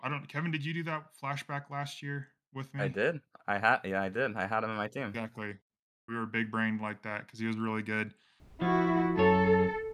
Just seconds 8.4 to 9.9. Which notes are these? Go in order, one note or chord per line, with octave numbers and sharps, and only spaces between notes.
F3 E4 F#4
F#2 A4 C#5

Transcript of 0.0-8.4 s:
I don't. Kevin, did you do that flashback last year with me? I did. I had. Yeah, I did. I had him in my team. Exactly we were big brained like that because he was really good.